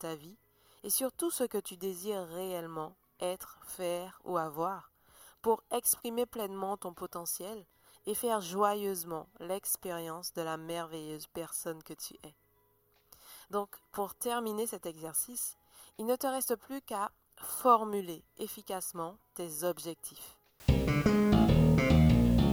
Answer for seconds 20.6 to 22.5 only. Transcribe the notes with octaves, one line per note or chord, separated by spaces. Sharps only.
C2
D3
G#3
A1
D#1
C3
D#2
A#1
C#2